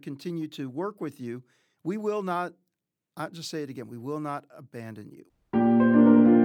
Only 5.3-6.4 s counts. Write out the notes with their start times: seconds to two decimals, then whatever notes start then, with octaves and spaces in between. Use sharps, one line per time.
5.53 A#2 G4
5.80 C5
5.94 A#3 D4
6.06 A#4
6.25 F4